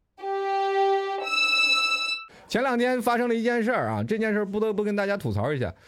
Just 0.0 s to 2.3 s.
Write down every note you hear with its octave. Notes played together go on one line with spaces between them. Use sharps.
G4
E6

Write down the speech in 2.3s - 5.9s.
前两天发生了一件事儿啊，这件事儿不得不跟大家吐槽一下。